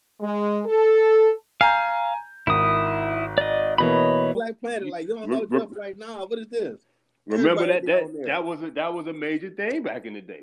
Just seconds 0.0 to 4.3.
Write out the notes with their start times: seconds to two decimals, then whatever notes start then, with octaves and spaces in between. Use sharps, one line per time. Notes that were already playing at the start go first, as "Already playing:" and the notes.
0.20 G#3
0.66 A4
1.61 F5 G#5 A#5 G6
2.47 G#1 D#3 E4 D#6
3.38 D5 D#5
3.78 B2 E3 A#3 C#5 D#5 B5